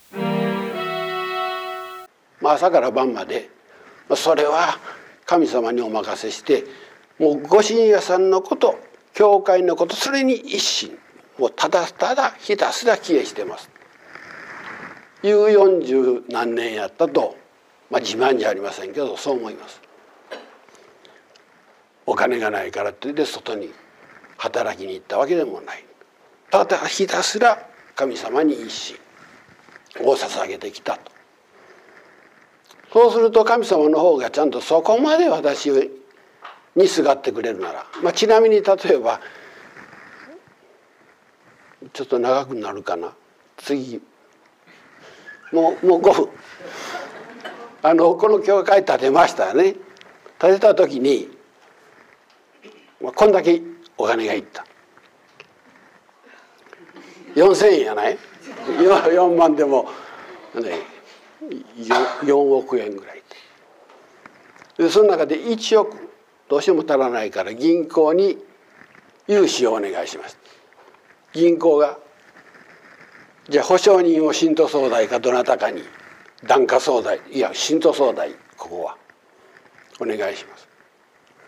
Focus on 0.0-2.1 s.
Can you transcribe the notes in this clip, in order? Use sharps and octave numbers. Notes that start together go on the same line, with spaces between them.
E3 G3 A#3
F#4 E5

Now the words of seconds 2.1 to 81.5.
まあ、朝から晩まで。それは神様にお任せしてもうご神屋さんのこと教会のことそれに一心。もうただただひたすら帰依してます。いう四十何年やったと、まあ、自慢じゃありませんけどそう思います。お金がないからといって外に働きに行ったわけでもない。ただひたすら神様に一心。を捧げてきたと。そうすると神様の方がちゃんとそこまで私にすがってくれるなら、まあ、ちなみに例えばちょっと長くなるかな。次。もうもう5分。あのこの教会建てましたね。建てた時に、まあ、こんだけお金がいった。4,000円やない？4, 万でも ね 4, 億円ぐらい でその中で1億 どうしても足らないから銀行に融資をお願いします。銀行がじゃあ保証人を信徒総代かどなたかに檀家総代いや信徒総代ここはお願いします。